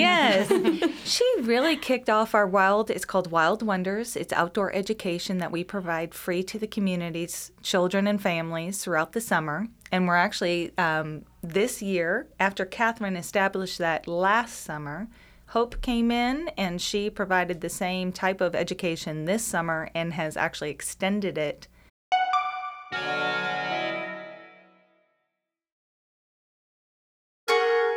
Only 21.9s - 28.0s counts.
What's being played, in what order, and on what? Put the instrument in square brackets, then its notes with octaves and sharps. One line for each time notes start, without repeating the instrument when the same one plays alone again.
[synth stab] F#5
D6
[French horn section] B2 D3 [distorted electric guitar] F#4 C#5 [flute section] G#5 F6
[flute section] E4 D#5
[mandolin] G#4 F#5 C#6 [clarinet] A#4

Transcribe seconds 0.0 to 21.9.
Yes. she really kicked off our wild, it's called Wild Wonders. It's outdoor education that we provide free to the communities, children and families throughout the summer. And we're actually, um, this year, after Catherine established that last summer, Hope came in and she provided the same type of education this summer and has actually extended it